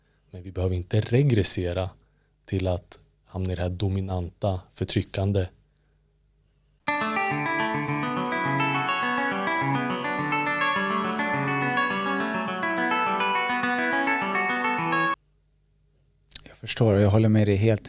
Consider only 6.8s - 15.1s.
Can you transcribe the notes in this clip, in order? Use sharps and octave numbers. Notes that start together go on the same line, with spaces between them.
D4
A3
G4
D3
E4
A3
D3
D3
B3
F#3
E4
C#3
A4
F#4
C#5
B3
C#4
G3
E4
C#3
B3
F#3
D4
D3
A4
D4
C#5
G3
A3
F#3
D4
C#3
F#4
B3
C#5
G3
C#4
A3
F#3
F#3
E4
B3
A4
G3
B4
F#4
B3
B3
E4
C#4
A4
G3
F#4
B3
A4
E3
C#5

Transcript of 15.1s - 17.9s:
Jag förstår och jag håller med dig helt.